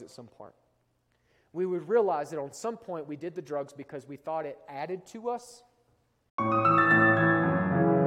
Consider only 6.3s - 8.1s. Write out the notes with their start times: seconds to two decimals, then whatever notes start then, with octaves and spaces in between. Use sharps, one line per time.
6.38 A2 C#6
6.52 D#6
6.65 E3 E6
6.78 A6
6.91 A2 A6
7.17 E3 G#6
7.43 F#2
7.71 C#3 E3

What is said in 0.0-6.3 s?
at some point, we would realize that on some point we did the drugs because we thought it added to us.